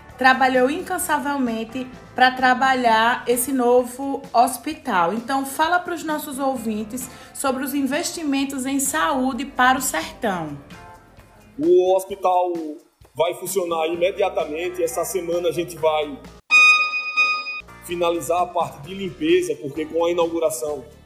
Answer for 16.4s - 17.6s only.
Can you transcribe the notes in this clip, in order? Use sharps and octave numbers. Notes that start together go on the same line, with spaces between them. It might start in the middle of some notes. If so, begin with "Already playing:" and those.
D#6
D#6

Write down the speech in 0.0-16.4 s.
trabalhou incansavelmente para trabalhar esse novo hospital. Então, fala para os nossos ouvintes sobre os investimentos em saúde para o sertão. O hospital vai funcionar imediatamente. Essa semana a gente vai